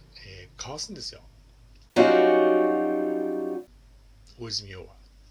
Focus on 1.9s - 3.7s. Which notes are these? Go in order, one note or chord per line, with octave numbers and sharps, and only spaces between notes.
F#3 G3 C#4 D#4 F4 F#4